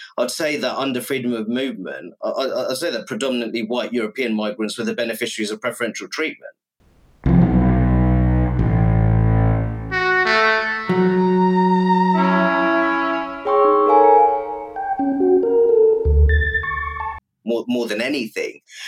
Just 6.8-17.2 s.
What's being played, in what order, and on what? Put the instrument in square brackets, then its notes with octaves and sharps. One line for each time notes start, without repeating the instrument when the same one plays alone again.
[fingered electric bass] C2 F3
B1
A1
[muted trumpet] F#4
A3
[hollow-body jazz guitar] F#3 [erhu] A#5
[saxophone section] C#4 E4
[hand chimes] G#4 C#5 G5 C6 C#6 E6
D#4
A4 A#4 C#5 F5 G#5 A#5
C#7
[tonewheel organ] G5
C#4
F#4
A#4
A4
D2
A6
C#6
A5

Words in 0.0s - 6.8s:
I'd say that under freedom of movement, I, would say that predominantly white European migrants were the beneficiaries of preferential treatment.